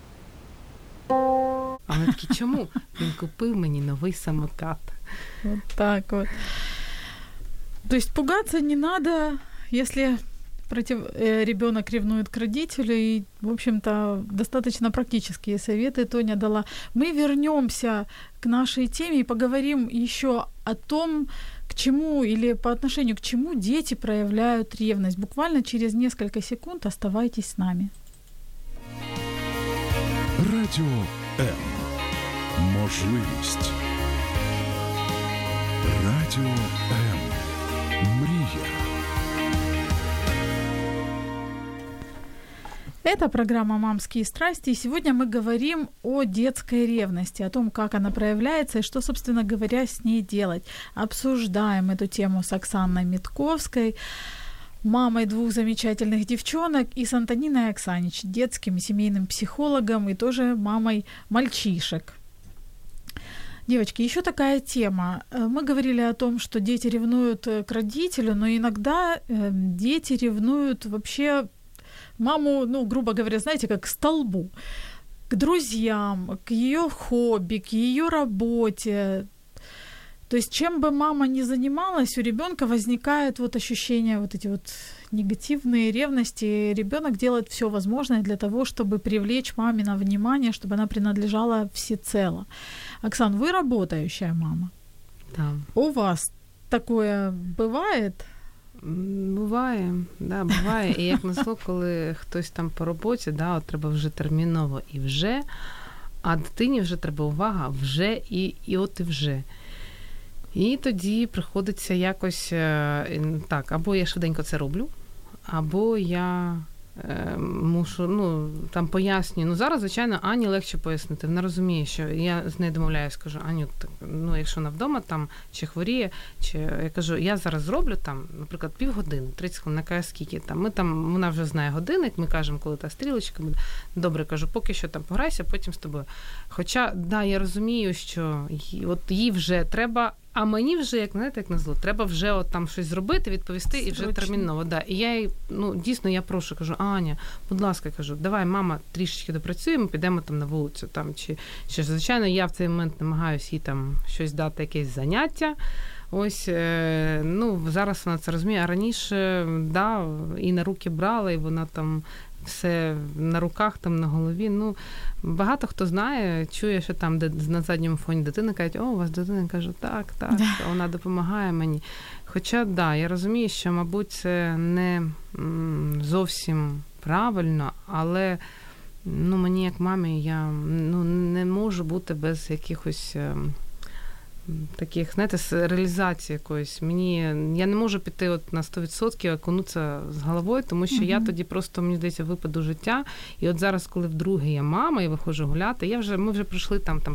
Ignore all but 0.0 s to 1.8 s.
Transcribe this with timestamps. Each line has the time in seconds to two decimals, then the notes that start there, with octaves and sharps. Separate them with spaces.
1.10 C4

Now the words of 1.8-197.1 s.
А вони такі, чому? Він купив мені новий самокат. Вот так от. Тобто пугатися не треба, если против, э, ребенок ревнует к родителю, и, в общем-то, достаточно практические советы Тоня дала. Мы вернемся к нашей теме и поговорим еще о том, к чему или по отношению к чему дети проявляют ревность. Буквально через несколько секунд оставайтесь с нами. Радіо М. Можливість. Радіо М. Мрія. Это программа «Мамские страсти», и сегодня мы говорим о детской ревности, о том, как она проявляется и что, собственно говоря, с ней делать. Обсуждаем эту тему с Оксаной Митковской, мамой двух замечательных девчонок, и с Антониной Оксанич, детским семейным психологом и тоже мамой мальчишек. Девочки, еще такая тема. Мы говорили о том, что дети ревнуют к родителю, но иногда э, дети ревнуют вообще маму, ну, грубо говоря, знаете, как к столбу. к друзьям, к ее хобби, к ее работе. То есть чем бы мама ни занималась, у ребенка возникает вот ощущение вот эти вот негативные ревности. Ребенок делает все возможное для того, чтобы привлечь мамино внимание, чтобы она принадлежала всецело. Оксан, вы работающая мама. Да. У вас такое бывает? Буває, да, буває. І як назло, коли хтось там по роботі, да, от треба вже терміново і вже, а дитині вже треба увага вже і, і от і вже. І тоді приходиться якось е, так, або я швиденько це роблю, або я мушу, ну, там пояснюю. Ну, зараз, звичайно, Ані легше пояснити. Вона розуміє, що я з нею домовляюсь, кажу, Аню, ну, якщо вона вдома там чи хворіє, чи я кажу, я зараз зроблю там, наприклад, півгодини, 30 хвилин, каже, скільки там. Ми там, вона вже знає годинник, ми кажемо, коли та стрілочка буде. Добре, кажу, поки що там пограйся, потім з тобою. Хоча, да, я розумію, що от їй вже треба. А мені вже, як знаєте, як назло, треба вже от там щось зробити, відповісти і вже терміново. Да. І я їй, ну дійсно я прошу, кажу, Аня, будь ласка, кажу, давай, мама, трішечки допрацюємо, підемо там на вулицю. Там чи, чи звичайно, я в цей момент намагаюся їй там щось дати, якесь заняття. Ось е, ну зараз вона це розуміє. А раніше да, і на руки брала, і вона там все на руках, там на голові. Ну багато хто знає, чує, що там де на задньому фоні дитина кажуть, о, у вас дитина кажу, так, так, вона допомагає мені. Хоча да, я розумію, що, мабуть, це не зовсім правильно, але ну, мені як мамі, я ну, не можу бути без якихось. Таких, знаєте, з реалізації якоїсь. Мені я не можу піти от на 100% окунутися з головою, тому що я тоді просто мені здається випаду життя. І от зараз, коли вдруге я мама і виходжу гуляти, я вже ми вже пройшли там там